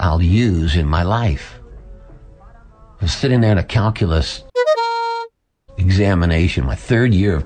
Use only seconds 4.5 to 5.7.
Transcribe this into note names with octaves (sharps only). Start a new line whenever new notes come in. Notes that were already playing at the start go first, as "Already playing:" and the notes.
B4
D#5
A#4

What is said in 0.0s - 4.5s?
I'll use in my life. I was sitting there in a calculus